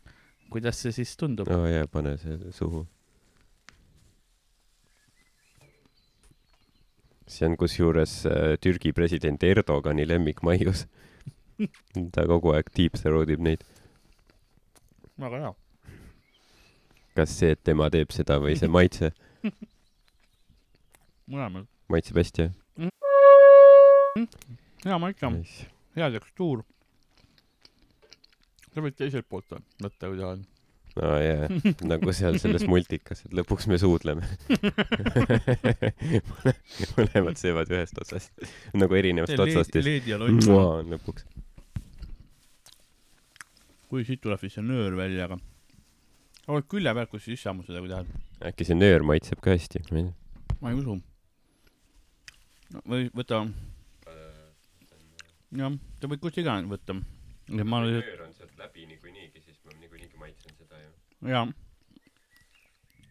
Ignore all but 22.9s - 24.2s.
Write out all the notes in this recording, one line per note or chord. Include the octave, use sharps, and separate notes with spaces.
C#5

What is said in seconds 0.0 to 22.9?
kuidas see siis tundub? oo jaa, pane see suhu. See on kusjuures äh, Türgi president Erdogani lemmikmaius. ta kogu aeg deep throat ib neid. väga hea. kas see, et tema teeb seda või see maitse, mõlemad maitseb hästi jah mm.